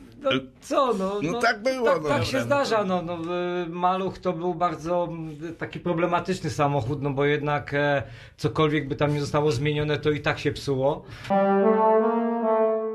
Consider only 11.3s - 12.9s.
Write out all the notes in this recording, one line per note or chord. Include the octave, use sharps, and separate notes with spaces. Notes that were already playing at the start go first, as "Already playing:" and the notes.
Already playing: G3
A3
A#3
A3